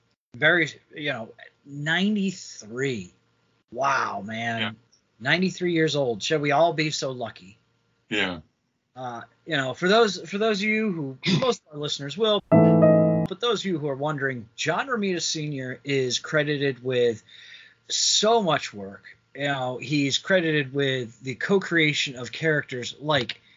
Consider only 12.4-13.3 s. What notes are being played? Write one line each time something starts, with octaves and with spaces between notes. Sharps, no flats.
G#2 E3 A3 E5
D#5